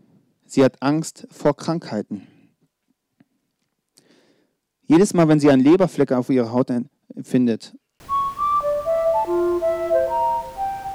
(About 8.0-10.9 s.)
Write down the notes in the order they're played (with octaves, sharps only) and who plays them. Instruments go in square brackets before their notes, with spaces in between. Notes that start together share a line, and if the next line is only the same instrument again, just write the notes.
[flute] C#6
D6
D5
E5
A5
F4
E5
C5
A#5
G5